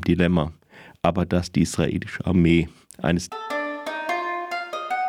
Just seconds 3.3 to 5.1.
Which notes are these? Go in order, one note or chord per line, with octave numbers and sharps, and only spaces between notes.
A4
D4
D#4
F4
F5
D#5
F#5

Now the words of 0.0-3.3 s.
Dilemma, aber dass die israelische Armee eines